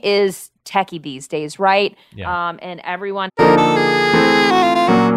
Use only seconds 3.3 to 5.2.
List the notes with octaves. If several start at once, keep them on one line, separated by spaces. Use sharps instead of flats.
D3 F3 A#3 D#4 A#4
A4
G#4
E3 A3 C4
F#4
F4
F4
A#2 F#3 A#3 C#4 F#4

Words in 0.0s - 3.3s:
is techie these days, right? Yeah. Um, and everyone